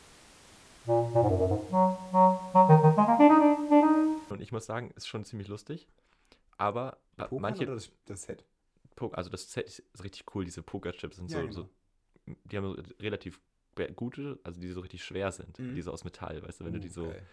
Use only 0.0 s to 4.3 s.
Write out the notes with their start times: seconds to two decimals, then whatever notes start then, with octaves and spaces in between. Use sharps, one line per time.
0.87 A#2
1.15 A#2
1.23 G#2
1.30 F#2
1.40 F#2
1.51 G#2
1.72 F#3
2.13 F#3
2.55 F#3
2.69 D#3
2.84 D#3
2.98 G#3
3.08 A#3
3.19 D4
3.30 D#4
3.40 D4
3.71 D4
3.82 D#4